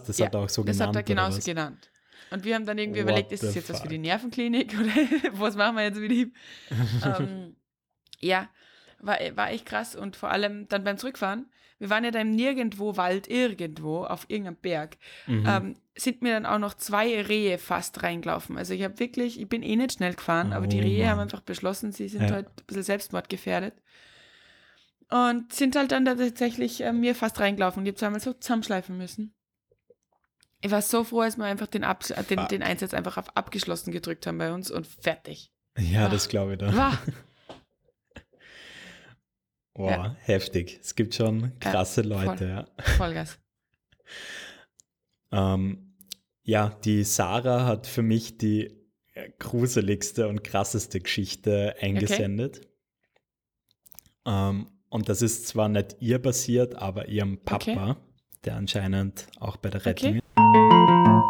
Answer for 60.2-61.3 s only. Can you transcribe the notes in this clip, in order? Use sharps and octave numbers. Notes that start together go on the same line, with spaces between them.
A2 A#5
A3
F3 B5
F3
A2